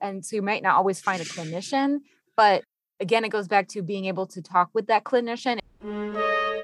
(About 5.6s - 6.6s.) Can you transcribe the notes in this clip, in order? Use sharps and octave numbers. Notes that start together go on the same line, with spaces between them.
G#3 G#4
A4 C#5 D#5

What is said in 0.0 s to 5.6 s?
And so you might not always find a clinician, but again, it goes back to being able to talk with that clinician.